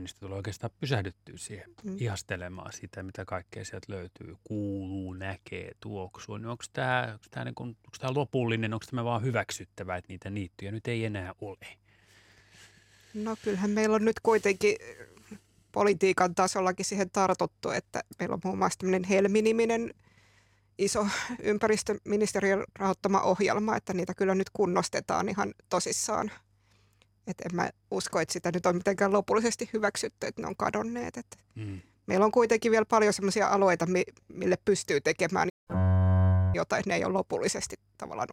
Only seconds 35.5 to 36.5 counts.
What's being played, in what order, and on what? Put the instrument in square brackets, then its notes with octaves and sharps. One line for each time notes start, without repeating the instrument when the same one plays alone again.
[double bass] F#2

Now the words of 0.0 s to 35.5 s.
niin tulee oikeastaan pysähdyttyä siihen mm. ihastelemaan sitä, mitä kaikkea sieltä löytyy, kuuluu, näkee, tuoksuu. Niin onko tämä, onko tämä, niin kuin, onko tämä lopullinen, onko tämä vaan hyväksyttävä, että niitä niittyjä nyt ei enää ole? No kyllähän meillä on nyt kuitenkin politiikan tasollakin siihen tartuttu, että meillä on muun muassa tämmöinen Helmi-niminen iso ympäristöministeriön rahoittama ohjelma, että niitä kyllä nyt kunnostetaan ihan tosissaan. Et en mä usko, että sitä nyt on mitenkään lopullisesti hyväksytty, että ne on kadonneet. Et mm. Meillä on kuitenkin vielä paljon sellaisia alueita, mille pystyy tekemään